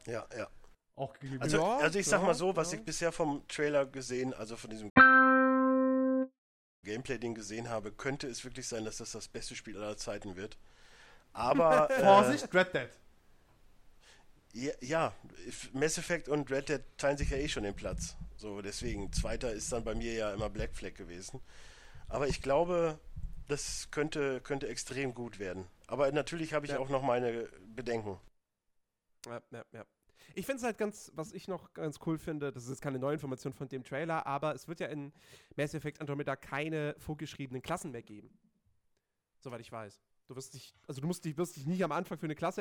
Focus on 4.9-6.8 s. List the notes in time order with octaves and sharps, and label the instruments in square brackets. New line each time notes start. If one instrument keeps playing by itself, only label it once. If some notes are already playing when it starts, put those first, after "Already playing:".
[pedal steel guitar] C4 C5 E6 G6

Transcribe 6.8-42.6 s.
Gameplay-Ding gesehen habe, könnte es wirklich sein, dass das das beste Spiel aller Zeiten wird. Aber. äh, Vorsicht, Red Dead. Ja, ja, Mass Effect und Red Dead teilen sich ja eh schon den Platz. So, deswegen, zweiter ist dann bei mir ja immer Black Flag gewesen. Aber ich glaube, das könnte, könnte extrem gut werden. Aber natürlich habe ich ja. auch noch meine Bedenken. Ja, ja, ja. Ich finde es halt ganz, was ich noch ganz cool finde, das ist jetzt keine neue Information von dem Trailer, aber es wird ja in Mass Effect Andromeda keine vorgeschriebenen Klassen mehr geben. Soweit ich weiß. Du wirst dich, also du musst dich, wirst dich nicht am Anfang für eine Klasse